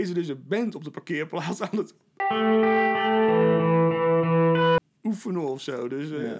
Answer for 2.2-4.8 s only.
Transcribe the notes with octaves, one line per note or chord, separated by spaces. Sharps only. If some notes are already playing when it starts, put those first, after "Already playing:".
Already playing: G4
A3
G4
A3
E3
E3
E3
E3
B4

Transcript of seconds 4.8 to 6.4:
oefenen of zo. Dus eh, Ja.